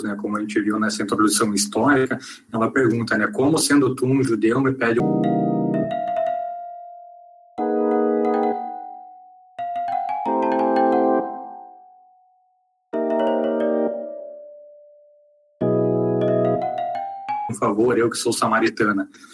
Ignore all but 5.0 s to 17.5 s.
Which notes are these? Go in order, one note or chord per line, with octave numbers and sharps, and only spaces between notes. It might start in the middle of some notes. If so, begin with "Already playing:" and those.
Already playing: C#3 E3 G3 A#3 D#4 F#5
F5
E5
F5
F5
E5
F5
A#3 D#4 G#4 B4 F#5
F#5
F#5
G5
F#5
F5
F5
G5
F#5
G#5
A3 C4 E4 G4 C5 A#5
A5
G5
G#5
G5
F#5
A#3 D#4 G4 A#4 E5
E5
C#5
C5
C#5
D5
B2 F#3 B3 E4 G#4 D#5
D#5
E5
F5
F#5
F5
G5
G#5